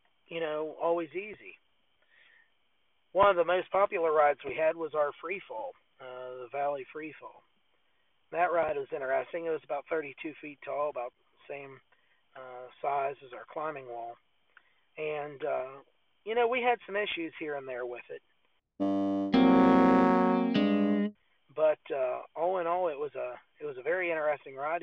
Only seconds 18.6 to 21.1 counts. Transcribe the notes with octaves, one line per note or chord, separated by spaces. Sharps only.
G2
C2 F#3 A#3 C4
G2 G#3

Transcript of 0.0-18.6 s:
you know, always easy. One of the most popular rides we had was our free fall, uh, the Valley Free Fall. That ride was interesting. It was about 32 feet tall, about same uh, size as our climbing wall. And uh, you know, we had some issues here and there with it,